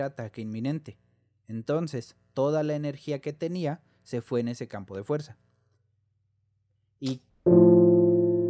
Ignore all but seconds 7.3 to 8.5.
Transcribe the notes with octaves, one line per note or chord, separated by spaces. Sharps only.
A2 F3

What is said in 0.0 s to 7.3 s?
ataque inminente. Entonces, toda la energía que tenía se fue en ese campo de fuerza. Y